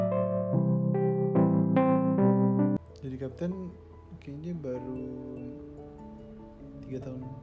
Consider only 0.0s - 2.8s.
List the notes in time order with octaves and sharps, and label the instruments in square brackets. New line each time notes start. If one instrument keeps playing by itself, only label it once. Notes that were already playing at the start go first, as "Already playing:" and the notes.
Already playing: [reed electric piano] A2 F#3 D5 E5
C5
C3 E3 G3
G4
A2 E3 G3 C4
C4
B2 G3
D4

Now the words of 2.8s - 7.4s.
Jadi kapten kayaknya baru tiga tahun,